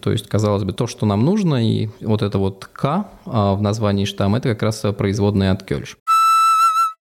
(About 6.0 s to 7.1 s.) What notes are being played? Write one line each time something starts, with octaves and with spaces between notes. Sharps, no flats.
E6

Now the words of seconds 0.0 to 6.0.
То есть, казалось бы, то, что нам нужно, и вот это вот К а, в названии штамма, это как раз производная от Кёльш.